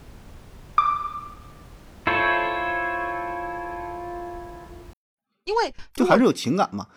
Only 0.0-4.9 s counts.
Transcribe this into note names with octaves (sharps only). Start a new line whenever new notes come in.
D6
E4 F4 A4 C5 C#5